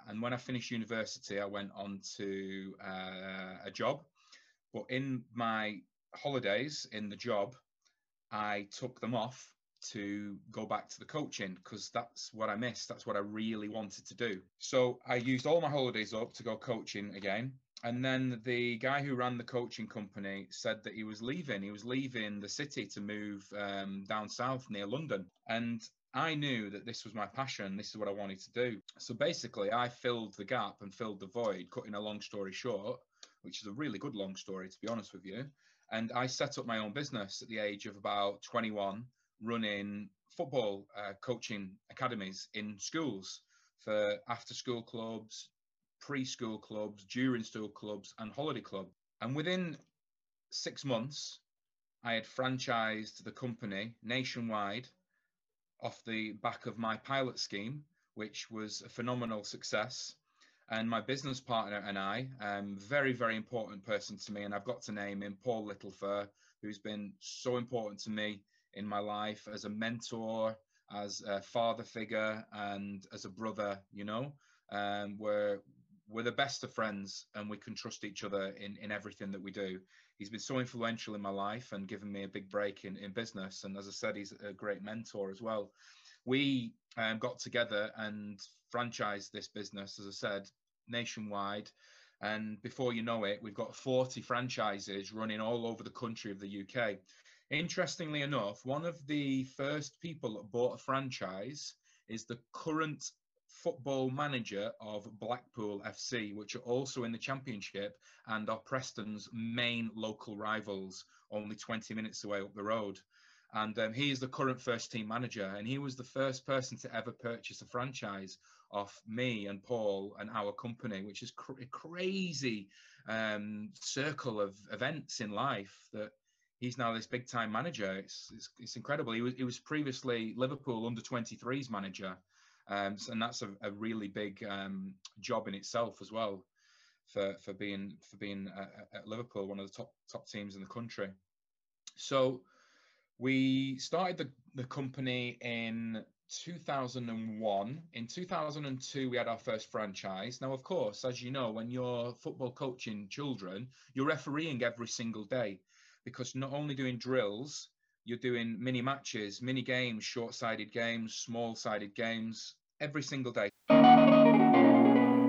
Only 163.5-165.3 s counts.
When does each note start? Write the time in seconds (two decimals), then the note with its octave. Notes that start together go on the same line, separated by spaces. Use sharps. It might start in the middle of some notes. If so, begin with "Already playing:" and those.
163.70 D#3 A#3 C#4 D#5
163.84 F#5
163.97 D#5
164.07 C#5
164.12 D#5
164.25 A#4
164.34 G#4
164.39 F#4
164.53 B2 A#3 C#4 F4
164.64 D#4
164.74 F4
164.85 G#4
164.96 B4